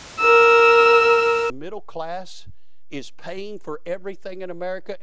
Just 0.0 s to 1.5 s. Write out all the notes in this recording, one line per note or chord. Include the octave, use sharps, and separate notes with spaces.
A#4 E6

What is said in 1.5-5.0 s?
middle class is paying for everything in America